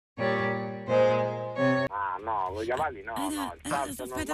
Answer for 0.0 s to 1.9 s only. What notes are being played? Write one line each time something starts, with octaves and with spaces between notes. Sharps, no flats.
A#2 G3 C#5
A#2 G#3 C5
C3 C#5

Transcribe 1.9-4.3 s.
Ah no, con i cavalli no, no, il Eh, salto aspetta.